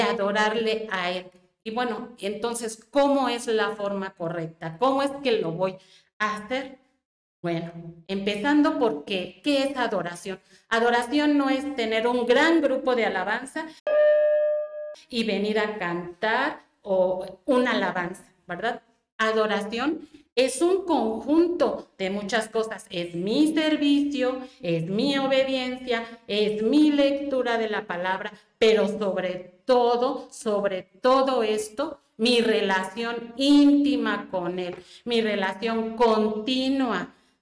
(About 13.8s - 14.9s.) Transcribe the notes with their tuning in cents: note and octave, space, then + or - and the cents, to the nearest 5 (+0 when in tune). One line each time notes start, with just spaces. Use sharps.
D5 +40